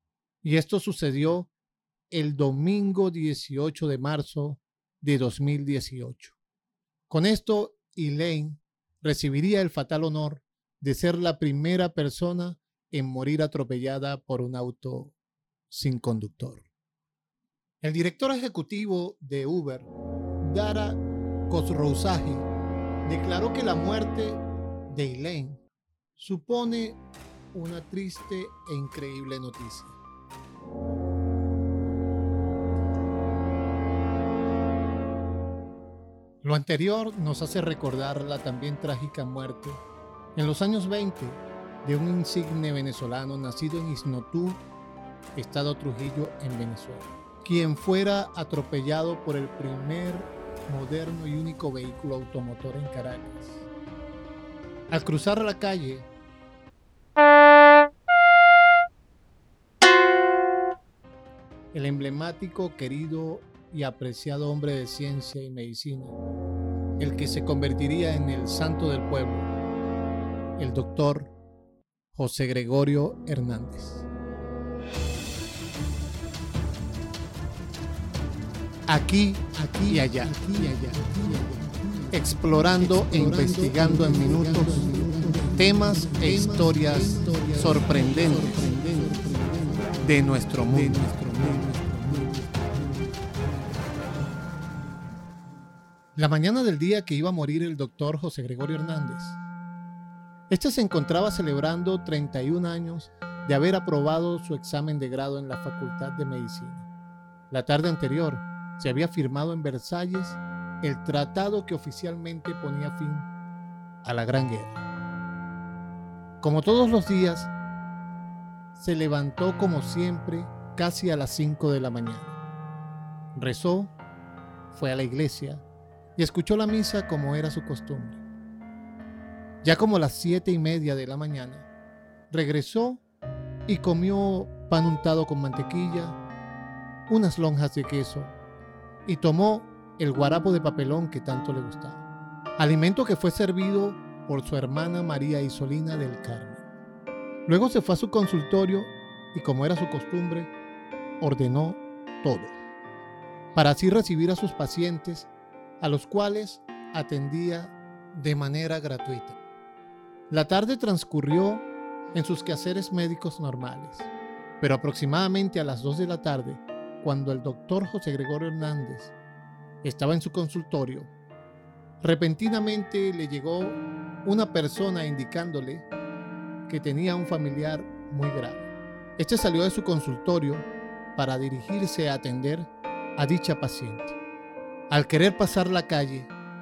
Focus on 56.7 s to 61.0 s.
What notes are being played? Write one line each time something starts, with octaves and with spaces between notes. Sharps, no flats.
D4
F5
F4 F#4 C5